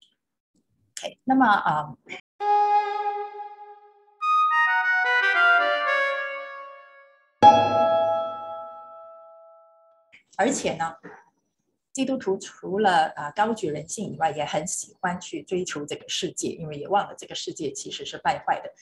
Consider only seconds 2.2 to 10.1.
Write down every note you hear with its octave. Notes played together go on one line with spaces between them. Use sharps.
G#4
D#6
A#5
F#5
F#5
B4
G4
F5
D5
C#5
E5 G#5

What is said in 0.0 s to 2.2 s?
OK，那么啊，